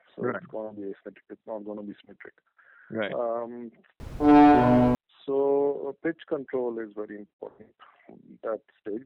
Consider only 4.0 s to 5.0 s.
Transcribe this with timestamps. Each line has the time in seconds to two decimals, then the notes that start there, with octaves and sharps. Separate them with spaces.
4.21 D3
4.54 B2